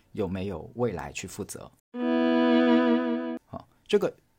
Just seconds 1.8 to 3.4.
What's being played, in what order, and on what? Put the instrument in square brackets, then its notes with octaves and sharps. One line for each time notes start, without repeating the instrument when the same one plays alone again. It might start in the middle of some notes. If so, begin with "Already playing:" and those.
[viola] B3 E4